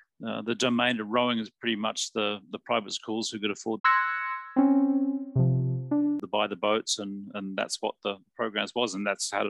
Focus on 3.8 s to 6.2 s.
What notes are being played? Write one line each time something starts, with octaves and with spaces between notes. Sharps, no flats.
C6 E6 F#6 G#6 A#6 C#7
C4 C#4
C3 F3
D4